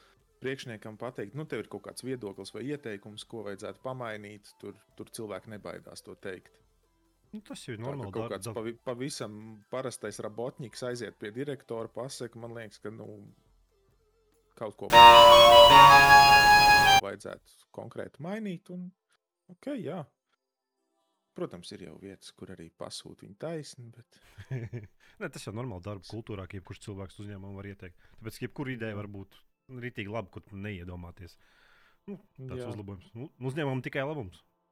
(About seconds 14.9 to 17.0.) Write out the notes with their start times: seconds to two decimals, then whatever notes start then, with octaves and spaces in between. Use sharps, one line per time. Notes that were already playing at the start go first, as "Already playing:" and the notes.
14.92 A#2 A#5
15.12 B5
15.31 C#6
15.51 B5
15.70 C#3 A#5
15.89 G#5
16.08 G#5
16.85 G5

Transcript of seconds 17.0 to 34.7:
vajadzētu konkrēti mainīt. Un, okay, jā. Protams, ir jau vietas, kur arī pasūta viņa taisni, bet ne, tas jau ir normāli darba kultūrā, ka jebkurš cilvēks uzņēmumam var ieteikt. Tāpēc jebkura ideja var būt rītīgi laba, ko neiedomāties. Nu, tāds Jā. uzlabojums. Nu, uzņēmumam tikai labums.